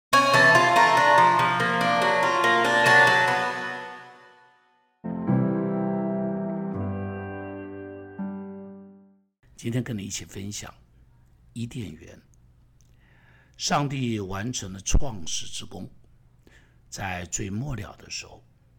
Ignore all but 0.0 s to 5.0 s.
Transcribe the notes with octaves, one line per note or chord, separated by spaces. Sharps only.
C#4 G#5
E3 A5
F4
A3 A#5
D4
F3
F3
A#3
D4
F#3
F4
A#3
D4
F#3 A5
F#3
B3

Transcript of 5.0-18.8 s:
今天跟你一起分享伊甸园。上帝完成了创始之功，在最末了的时候，